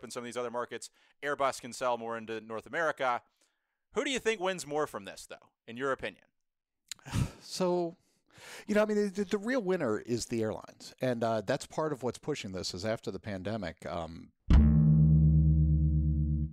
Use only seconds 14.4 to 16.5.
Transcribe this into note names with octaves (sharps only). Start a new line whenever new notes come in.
D2 D#3